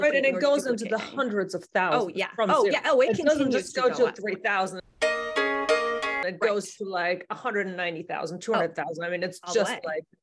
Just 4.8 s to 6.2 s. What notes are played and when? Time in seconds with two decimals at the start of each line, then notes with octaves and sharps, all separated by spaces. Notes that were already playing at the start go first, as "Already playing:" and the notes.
5.02 A#3 D#5
5.36 C#4 G#4
5.69 A#3 D#5
6.02 C#4 G#4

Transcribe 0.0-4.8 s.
Right, and it goes into the hundreds of thousands. Oh yeah. oh zero. yeah. Oh, it, it doesn't just go to, go to three thousand.